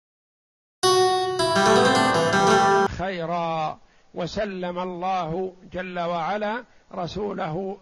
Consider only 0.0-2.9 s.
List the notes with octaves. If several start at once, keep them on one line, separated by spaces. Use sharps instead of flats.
F#4
E4
G3
A3
B3
C4
D4
E3
G3
A3
G3